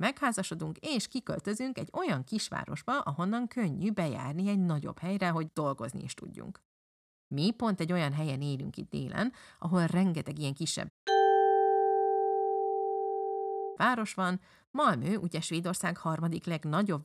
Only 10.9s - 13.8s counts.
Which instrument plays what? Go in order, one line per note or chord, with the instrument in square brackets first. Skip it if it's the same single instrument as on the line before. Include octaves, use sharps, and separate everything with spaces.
[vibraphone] G4 A4 G5